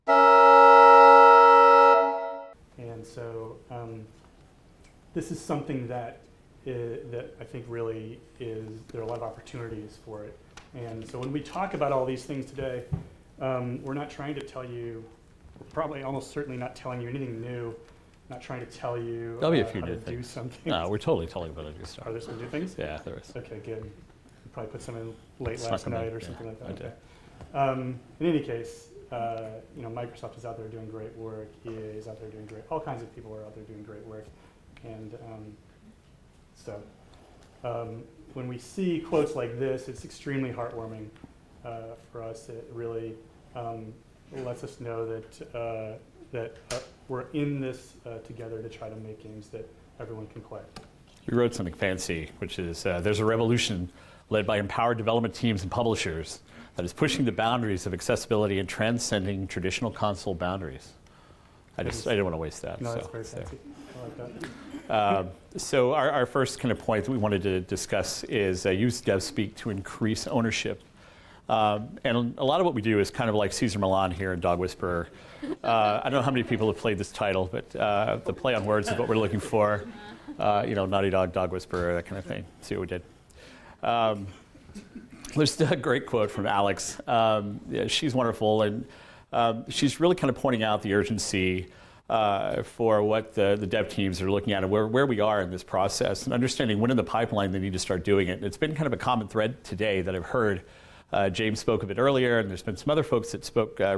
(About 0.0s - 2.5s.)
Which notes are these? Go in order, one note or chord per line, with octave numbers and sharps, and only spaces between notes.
C#4 A#4 E5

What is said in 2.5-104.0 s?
And so, um, this is something that is, that I think really is there are a lot of opportunities for it. And so, when we talk about all these things today, um, we're not trying to tell you, probably almost certainly not telling you anything new not trying to tell you There'll be a uh, few how new to do things. something. No, we're totally telling about a new stuff. Are there some new things? Yeah, there is. Okay, good. You probably put some in late Snuck last in, night or yeah, something like that. I did. Um, in any case, uh, you know, Microsoft is out there doing great work. EA is out there doing great. All kinds of people are out there doing great work, and um, so um, when we see quotes like this, it's extremely heartwarming uh, for us. It really um, lets us know that uh, that uh, we're in this uh, together to try to make games that everyone can play. You wrote something fancy, which is uh, there's a revolution led by empowered development teams and publishers that is pushing the boundaries of accessibility and transcending traditional console boundaries. I just I didn't want to waste that. No, so, that's very so. I like that. Um, so our, our first kind of point that we wanted to discuss is uh, use DevSpeak to increase ownership. Um, and a lot of what we do is kind of like Cesar Millan here in Dog Whisperer. Uh, I don't know how many people have played this title, but uh, the play on words is what we're looking for. Uh, you know, Naughty Dog, Dog Whisperer, that kind of thing. See what we did. Um, there's a great quote from Alex. Um, yeah, she's wonderful, and um, she's really kind of pointing out the urgency uh, for what the, the dev teams are looking at and where, where we are in this process and understanding when in the pipeline they need to start doing it. And it's been kind of a common thread today that I've heard. Uh, James spoke of it earlier, and there's been some other folks that spoke uh,